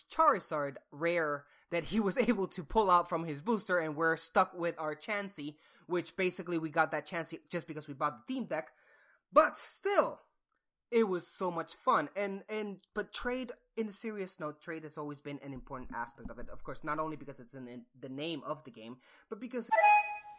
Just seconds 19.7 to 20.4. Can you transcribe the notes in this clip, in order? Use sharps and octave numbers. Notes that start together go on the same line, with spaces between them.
A5
E5
G#5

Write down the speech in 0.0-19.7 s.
Charizard rare that he was able to pull out from his booster and we're stuck with our Chansey, which basically we got that Chansey just because we bought the theme deck. But still, it was so much fun and and trade in a serious note, trade has always been an important aspect of it. Of course, not only because it's in the name of the game, but because